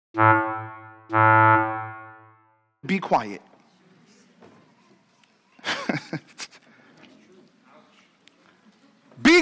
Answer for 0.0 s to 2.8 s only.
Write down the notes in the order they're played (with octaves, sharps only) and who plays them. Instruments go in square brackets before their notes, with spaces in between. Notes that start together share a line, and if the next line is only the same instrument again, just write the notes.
[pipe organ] A2
A2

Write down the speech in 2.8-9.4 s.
be quiet. be